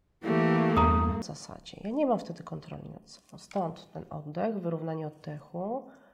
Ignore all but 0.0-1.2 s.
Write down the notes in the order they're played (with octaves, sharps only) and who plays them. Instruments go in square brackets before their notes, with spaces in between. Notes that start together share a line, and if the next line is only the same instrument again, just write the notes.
[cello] E3 G4 [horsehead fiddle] A3 A#3
[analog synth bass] E2 [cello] G2 [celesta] A#5 D#6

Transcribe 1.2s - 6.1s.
zasadzie. Ja nie mam wtedy kontroli nad sobą. Stąd ten oddech, wyrównanie oddechu,